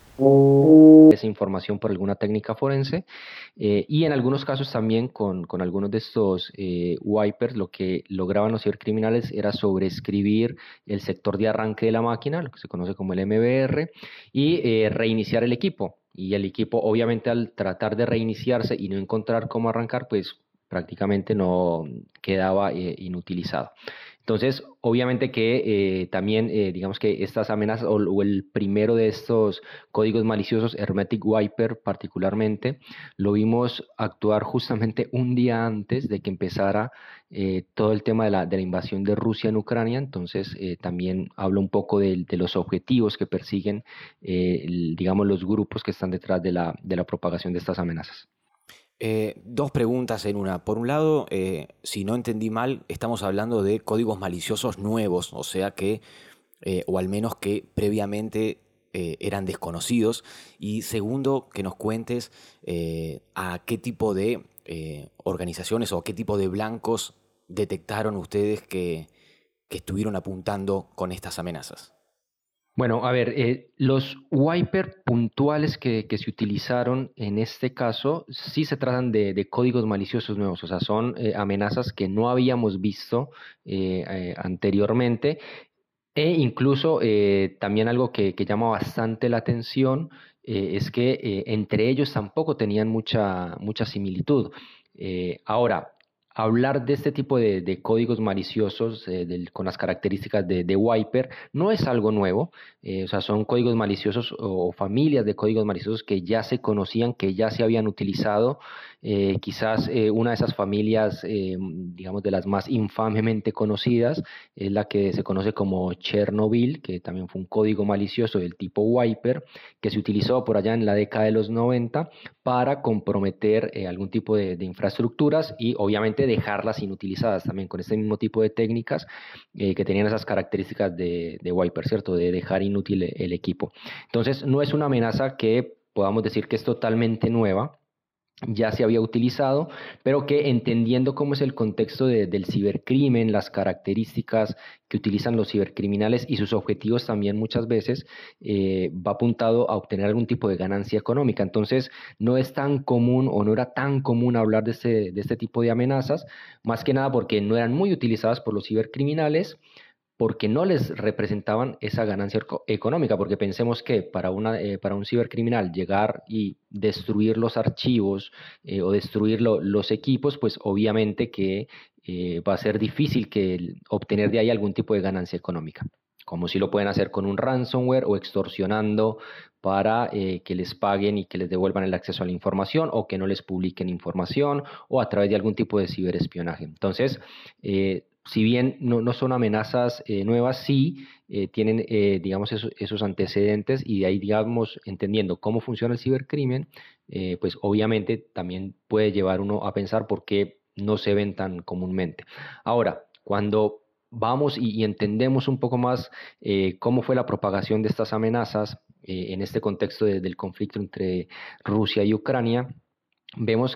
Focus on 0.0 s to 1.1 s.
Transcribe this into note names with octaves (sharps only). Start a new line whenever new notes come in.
C#3
D#3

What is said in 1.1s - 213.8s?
esa información por alguna técnica forense eh, y en algunos casos también con, algunos de estos eh, wipers lo que lograban los cibercriminales era sobreescribir el sector de arranque de la máquina, lo que se conoce como el MBR, y eh, reiniciar el equipo. y el equipo obviamente al tratar de reiniciarse y no encontrar cómo arrancar, pues prácticamente no quedaba eh, inutilizado. Entonces, obviamente que eh, también, eh, digamos que estas amenazas o, el primero de estos códigos maliciosos, Hermetic Wiper particularmente, lo vimos actuar justamente un día antes de que empezara todo el tema de la, de la, invasión de Rusia en Ucrania. Entonces, también hablo un poco de, los objetivos que persiguen, digamos, los grupos que están detrás de la, de la propagación de estas amenazas. Eh, dos preguntas en una. Por un lado, eh, si no entendí mal, estamos hablando de códigos maliciosos nuevos, o sea que, eh, o al menos que previamente eran desconocidos. Y segundo, que nos cuentes a qué tipo de organizaciones o a qué tipo de blancos detectaron ustedes que estuvieron apuntando con estas amenazas. Bueno, a ver, eh, los wiper puntuales que, se utilizaron en este caso sí se tratan de, códigos maliciosos nuevos, o sea, son eh, amenazas que no habíamos visto eh, anteriormente e incluso también algo que, que, llama bastante la atención es que entre ellos tampoco tenían mucha, mucha similitud. ahora, hablar de este tipo de, códigos maliciosos eh, con las características de, Wiper no es algo nuevo, eh, o sea, son códigos maliciosos o, familias de códigos maliciosos que ya se conocían, que ya se habían utilizado. Eh, quizás una de esas familias, digamos, de las más infamemente conocidas, es la que se conoce como Chernobyl, que también fue un código malicioso del tipo Wiper, que se utilizó por allá en la década de los 90 para comprometer algún tipo de, infraestructuras y obviamente dejarlas inutilizadas también con este mismo tipo de técnicas eh, que tenían esas características de Wiper, ¿cierto? De dejar inútil el equipo. Entonces, no es una amenaza que podamos decir que es totalmente nueva, ya se había utilizado, pero que entendiendo cómo es el contexto del cibercrimen, las características que utilizan los cibercriminales y sus objetivos también muchas veces, eh, va apuntado a obtener algún tipo de ganancia económica. Entonces, no es tan común o no era tan común hablar de este, de este tipo de amenazas, más que nada porque no eran muy utilizadas por los cibercriminales porque no les representaban esa ganancia económica, porque pensemos que para, una, eh, para un cibercriminal llegar y destruir los archivos eh, o destruir los equipos, pues obviamente que eh, va a ser difícil que obtener de ahí algún tipo de ganancia económica, como si lo pueden hacer con un ransomware o extorsionando para que les paguen y que les devuelvan el acceso a la información o que no les publiquen información o a través de algún tipo de ciberespionaje. Entonces, si bien no, son amenazas eh, nuevas, sí eh, tienen, eh, digamos, esos, antecedentes y de ahí, digamos, entendiendo cómo funciona el cibercrimen, pues obviamente también puede llevar uno a pensar por qué no se ven tan comúnmente. Ahora, cuando vamos y, entendemos un poco más cómo fue la propagación de estas amenazas en este contexto del conflicto entre Rusia y Ucrania, vemos